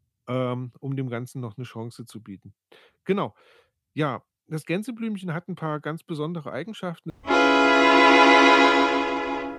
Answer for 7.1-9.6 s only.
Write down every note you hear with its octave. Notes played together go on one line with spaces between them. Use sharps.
C#4 E4 F4 G#4 B4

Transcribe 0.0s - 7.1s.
ähm, um dem Ganzen noch 'ne Chance zu bieten. Genau. Ja, das Gänseblümchen hat 'n paar ganz besondere Eigenschaften.